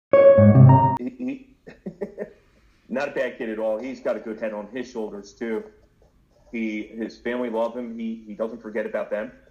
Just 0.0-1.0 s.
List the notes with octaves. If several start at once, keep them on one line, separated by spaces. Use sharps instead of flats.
C#5
G#2
C3
A#5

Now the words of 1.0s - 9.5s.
it, he, not a bad kid at all. He's got a good head on his shoulders too. He his family love him. He he doesn't forget about them,